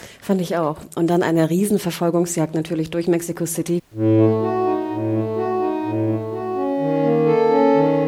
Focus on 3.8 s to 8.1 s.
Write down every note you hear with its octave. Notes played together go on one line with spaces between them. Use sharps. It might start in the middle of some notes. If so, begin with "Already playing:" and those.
A2
A3
F#4
D#4
A2
A3
F#4
D#4
A2
A3
F#4
C#4
D#3
A#3
A4
C#4
D#3